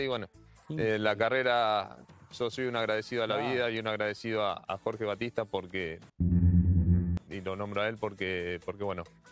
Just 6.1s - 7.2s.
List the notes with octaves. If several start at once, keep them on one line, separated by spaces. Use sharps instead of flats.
F2
F2
F2
F2
F2
E2
F2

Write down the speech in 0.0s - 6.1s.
Y bueno, eh, la carrera, yo soy un agradecido a la vida y un agradecido a, a Jorge Batista porque,